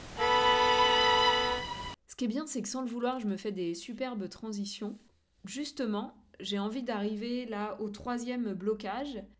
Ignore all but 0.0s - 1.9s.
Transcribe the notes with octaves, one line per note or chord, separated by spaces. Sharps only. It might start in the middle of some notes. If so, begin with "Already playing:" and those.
B3 A4 B5